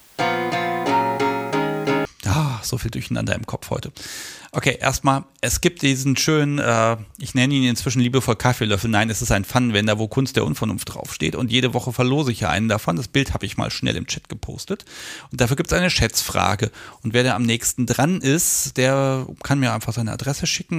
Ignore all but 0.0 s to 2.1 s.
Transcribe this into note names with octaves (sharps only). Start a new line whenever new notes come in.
A#2 F3 B3 F4
A#2 F3 B3 F4
A#2 F#3 C#4 G#4
A#2 F#3 C#4 G#4
D#3 G#3 C#4 G#4
D#3 G#3 C#4 G#4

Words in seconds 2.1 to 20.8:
ah, so viel Durcheinander im Kopf heute. Okay, erstmal, es gibt diesen schönen, äh, ich nenne ihn inzwischen liebevoll Kaffeelöffel. Nein, es ist ein Pfannenwender, wo Kunst der Unvernunft draufsteht. Und jede Woche verlose ich ja einen davon. Das Bild habe ich mal schnell im Chat gepostet. Und dafür gibt es eine Schätzfrage. Und wer da am nächsten dran ist, der kann mir einfach seine Adresse schicken.